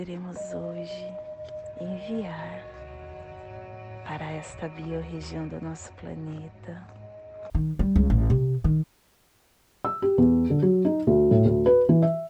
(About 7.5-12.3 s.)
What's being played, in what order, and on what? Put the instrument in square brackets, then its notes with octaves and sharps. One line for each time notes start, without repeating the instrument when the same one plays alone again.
[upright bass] D#3
G3
C#2
A1
C3
D#3
[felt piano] E6
G4
E2
D3
F#3
D#4
D2
A2
D2
B4
E3
E5